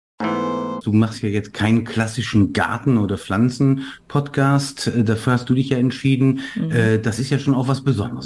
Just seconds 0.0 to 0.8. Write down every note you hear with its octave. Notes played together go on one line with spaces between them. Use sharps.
G#2 E3 A3 B3 C5